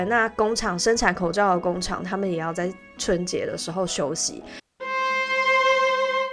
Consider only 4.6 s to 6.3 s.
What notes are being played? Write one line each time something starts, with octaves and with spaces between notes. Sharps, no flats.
C5 C6